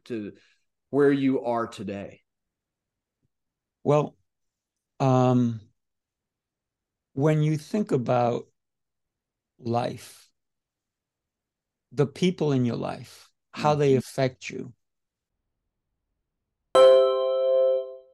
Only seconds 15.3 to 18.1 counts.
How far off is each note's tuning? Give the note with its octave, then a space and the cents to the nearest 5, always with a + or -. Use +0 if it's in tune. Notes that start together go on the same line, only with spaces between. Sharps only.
G4 +0 C5 +0 E5 +0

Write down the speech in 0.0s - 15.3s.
to where you are today? Well, Um, when you think about life, the people in your life, how they affect you.